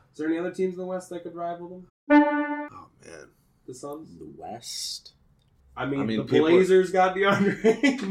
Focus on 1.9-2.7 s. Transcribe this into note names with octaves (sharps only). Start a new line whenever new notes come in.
D4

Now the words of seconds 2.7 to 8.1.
Oh man. The Suns? The West. I mean, I mean, the people- Blazers got DeAndre.